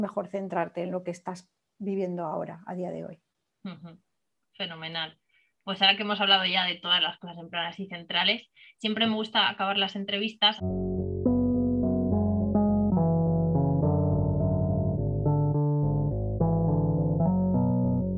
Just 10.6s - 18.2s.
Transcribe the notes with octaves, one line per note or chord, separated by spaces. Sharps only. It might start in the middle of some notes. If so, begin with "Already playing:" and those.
Already playing: F#2
F#1
F#1
F#1 B3
F#1
F#2
F#1 G#3
F#1
G#3
F#1
F#3
F#1 E3
F#1
C#3
F#2 D3
G#1
F#2
G#1
G#1
D3
D3
G#1
G#1
G#1 E3
D3
G#1
E3
F#1 F#3
B2
F#1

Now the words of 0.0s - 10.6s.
mejor centrarte en lo que estás viviendo ahora, a día de hoy. Fenomenal. Pues ahora que hemos hablado ya de todas las cosas en planas y centrales, siempre me gusta acabar las entrevistas,